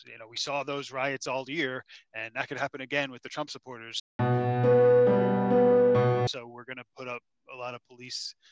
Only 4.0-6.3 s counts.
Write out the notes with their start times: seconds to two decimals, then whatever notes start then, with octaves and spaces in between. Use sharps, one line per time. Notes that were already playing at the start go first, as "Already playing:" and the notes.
4.19 B2
4.63 B3
5.07 G3
5.50 B3
5.95 B2